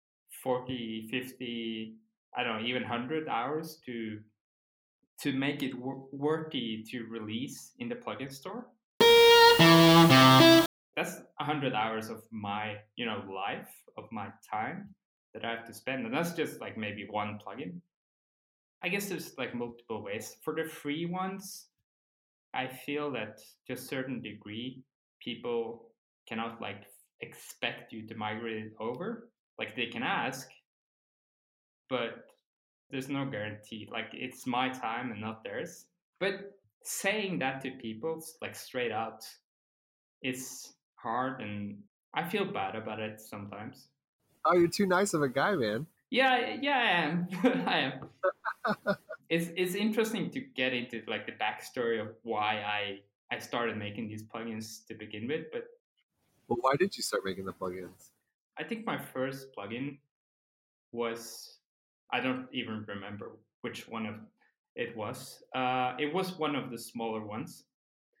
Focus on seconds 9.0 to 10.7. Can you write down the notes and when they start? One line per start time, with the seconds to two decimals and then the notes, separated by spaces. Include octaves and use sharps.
9.01 A#4
9.60 E3
10.10 C3
10.40 E4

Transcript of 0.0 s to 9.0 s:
40, 50, I don't know, even 100 hours to to make it wor- worthy to release in the plugin store.